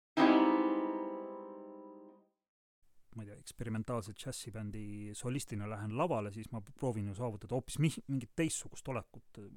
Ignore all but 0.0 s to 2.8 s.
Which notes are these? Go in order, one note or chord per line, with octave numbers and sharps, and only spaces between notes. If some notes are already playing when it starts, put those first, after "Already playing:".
G3 G#3 B3 C4 D#4 E4